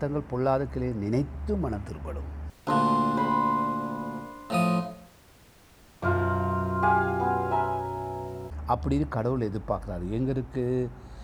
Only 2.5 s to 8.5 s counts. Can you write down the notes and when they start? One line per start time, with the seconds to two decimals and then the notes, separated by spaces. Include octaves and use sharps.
2.67 D2 A#2 D4 C6
3.17 C5 B5
4.50 A2 F3 D#6
6.02 B1 F#2 F4 F5 D6
6.82 G4 F5 G#5
7.20 B3
7.51 B4 E5 G#5 A#5